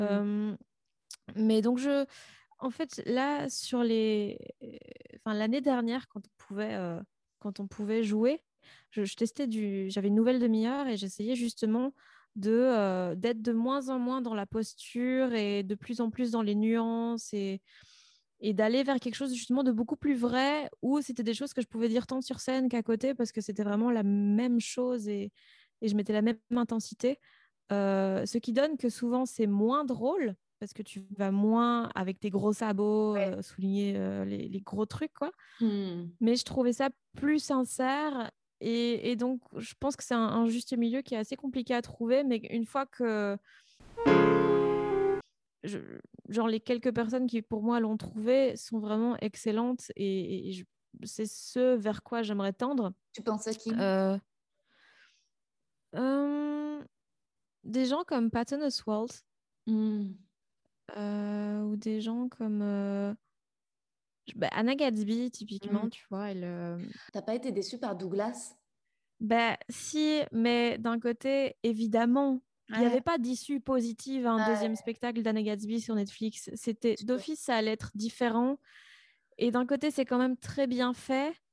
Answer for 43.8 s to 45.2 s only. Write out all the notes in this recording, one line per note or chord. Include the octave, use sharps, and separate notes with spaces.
A#4
C#3 F3 G#3 A4
G#4
G4